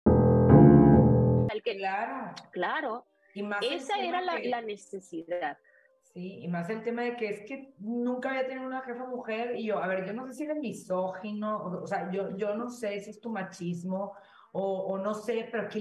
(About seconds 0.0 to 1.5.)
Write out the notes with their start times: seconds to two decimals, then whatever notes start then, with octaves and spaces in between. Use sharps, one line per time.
0.06 E1
0.49 D2 C#3 F3
0.93 E1